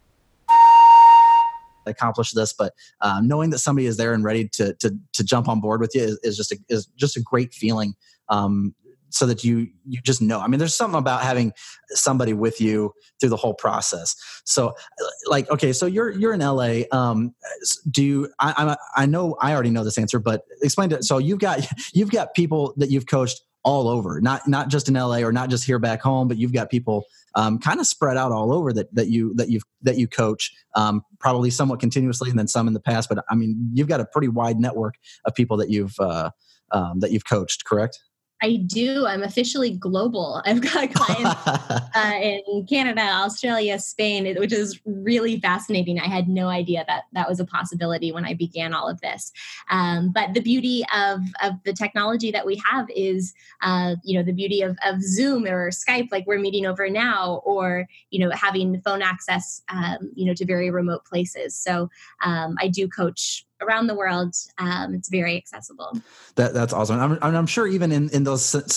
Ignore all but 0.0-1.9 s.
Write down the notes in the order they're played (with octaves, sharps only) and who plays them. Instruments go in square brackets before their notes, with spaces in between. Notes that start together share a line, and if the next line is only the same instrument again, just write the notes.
[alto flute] A#5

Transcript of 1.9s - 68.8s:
accomplish this but um, knowing that somebody is there and ready to to to jump on board with you is, is just a, is just a great feeling um, so that you you just know i mean there's something about having somebody with you through the whole process so like okay so you're you're in la um do you i i, I know i already know this answer but explain it so you've got you've got people that you've coached all over not not just in la or not just here back home but you've got people um, kind of spread out all over that that you that you've that you coach, um, probably somewhat continuously, and then some in the past. But I mean, you've got a pretty wide network of people that you've uh, um, that you've coached, correct? I do. I'm officially global. I've got clients uh, in Canada, Australia, Spain, which is really fascinating. I had no idea that that was a possibility when I began all of this. Um, but the beauty of, of the technology that we have is, uh, you know, the beauty of, of Zoom or Skype, like we're meeting over now, or, you know, having phone access, um, you know, to very remote places. So um, I do coach around the world. Um, it's very accessible. That, that's awesome. I'm, I'm sure even in, in those